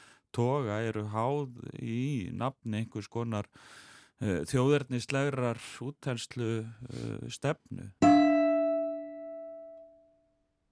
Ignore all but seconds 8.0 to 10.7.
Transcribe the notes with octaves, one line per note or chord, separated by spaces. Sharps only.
D4 E5 F5